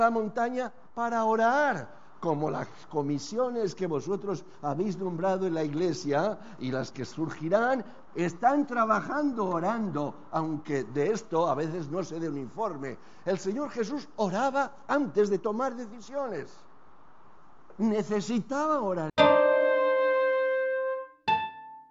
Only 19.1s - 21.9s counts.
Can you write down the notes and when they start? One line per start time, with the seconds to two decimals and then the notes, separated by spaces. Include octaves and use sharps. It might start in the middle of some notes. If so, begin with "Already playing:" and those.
19.18 D4 D#4 C5
21.28 A5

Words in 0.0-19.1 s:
la montaña para orar como las comisiones que vosotros habéis nombrado en la iglesia y las que surgirán, están trabajando orando, aunque de esto a veces no se dé un informe. El Señor Jesús oraba antes de tomar decisiones. ¿Necesitaba orar